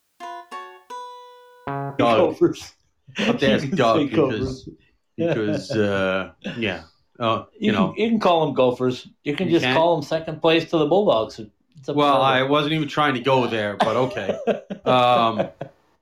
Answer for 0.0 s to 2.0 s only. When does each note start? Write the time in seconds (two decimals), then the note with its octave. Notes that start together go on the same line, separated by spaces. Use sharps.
0.20 F4 B4
0.51 F#4 C#5 A5
0.90 B4
1.67 C#3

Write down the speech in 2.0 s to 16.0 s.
Gophers. We'll have to ask Doug because, because uh, yeah. Uh, you, You, know, can, you can call them Gophers. You can You just can? call them second place to the Bulldogs. It's well, I wasn't even trying to go there, but okay. Um,